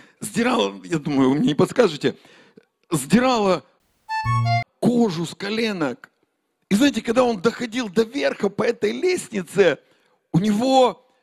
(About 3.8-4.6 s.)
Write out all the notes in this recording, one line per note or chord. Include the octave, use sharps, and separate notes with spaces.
A5
A#2 C#6
F5